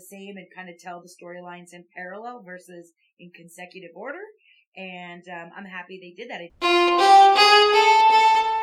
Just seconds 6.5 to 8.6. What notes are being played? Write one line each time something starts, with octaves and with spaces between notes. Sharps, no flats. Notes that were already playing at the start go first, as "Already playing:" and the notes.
F4
G4
G#4
A4
A4